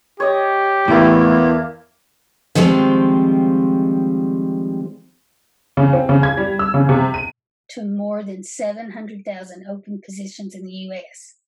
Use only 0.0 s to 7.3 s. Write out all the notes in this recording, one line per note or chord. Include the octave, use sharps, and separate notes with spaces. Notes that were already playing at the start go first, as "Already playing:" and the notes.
G4 C#5 D#5
E2 A2 E3 A#3 E4 D5
D#3 F3 G3 G#3 C4
C#3
C4
C#3
G#6
G3
E6
C#3
C3
D#7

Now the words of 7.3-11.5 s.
to more than 700,000 open positions in the US.